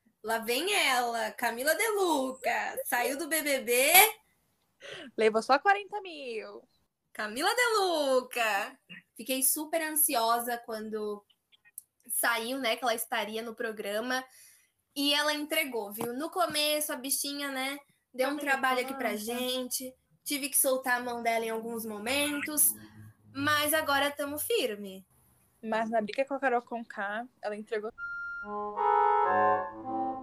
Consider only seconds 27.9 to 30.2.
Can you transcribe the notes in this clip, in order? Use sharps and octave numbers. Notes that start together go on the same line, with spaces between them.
F6
G#3
G#4 A4 B4 A#5 C#6
G#2 F#4 C5 C#5 A5
A2
A2 C4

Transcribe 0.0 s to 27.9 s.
Lá vem ela, Camila De Luca. Saiu do BBB. Levou só 40 mil. Camila De Luca. Fiquei super ansiosa quando saiu, né, que ela estaria no programa. E ela entregou, viu? No começo, a bichinha, né, deu um trabalho aqui pra gente. Tive que soltar a mão dela em alguns momentos. Mas agora estamos firme. Mas na briga com a Carol Conká, ela entregou